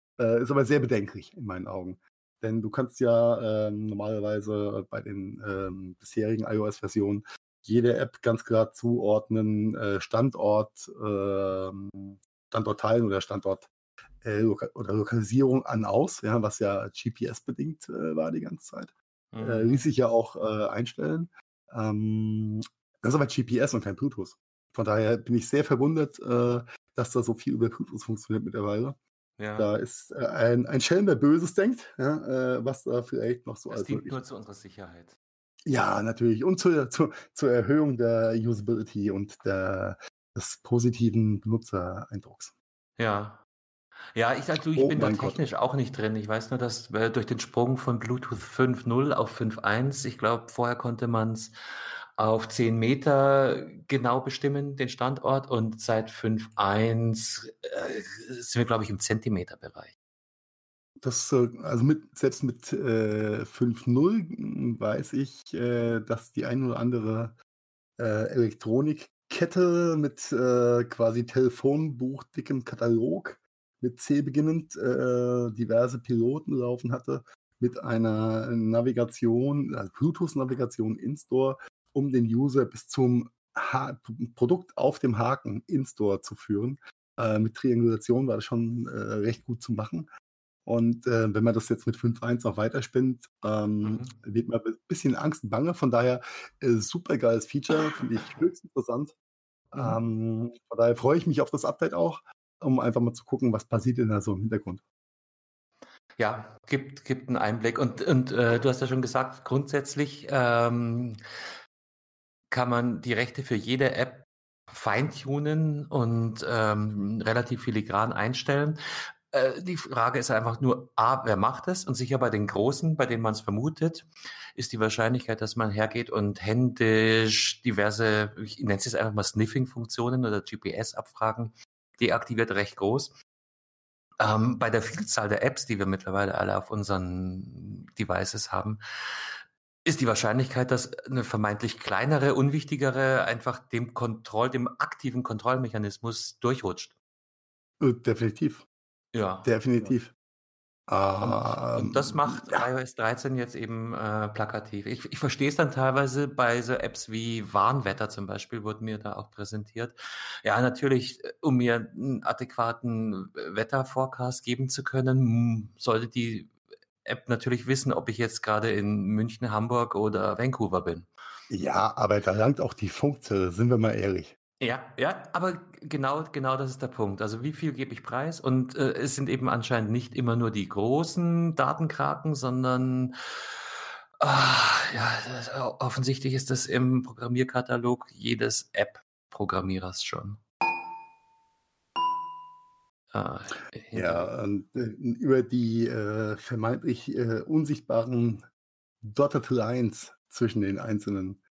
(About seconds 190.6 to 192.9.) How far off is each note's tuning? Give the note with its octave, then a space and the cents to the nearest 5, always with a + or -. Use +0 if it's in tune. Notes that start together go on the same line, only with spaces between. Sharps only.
A5 +35
B5 +10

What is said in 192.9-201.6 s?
Äh, ja, und, äh, über die äh, vermeintlich äh, unsichtbaren Dotted Lines zwischen den einzelnen